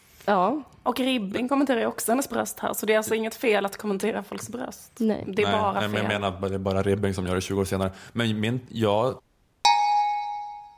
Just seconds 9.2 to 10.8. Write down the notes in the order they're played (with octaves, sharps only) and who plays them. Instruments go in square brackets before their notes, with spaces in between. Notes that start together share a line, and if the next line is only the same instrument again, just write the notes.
[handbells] G#5 A#5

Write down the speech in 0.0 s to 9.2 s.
Ja, Och Ribbing kommenterar ju också hennes bröst här. Så det är alltså inget fel att kommentera folks bröst. Nej. Det är bara nej, fel. men jag menar att det är bara Ribbing som gör det 20 år senare. Men min, jag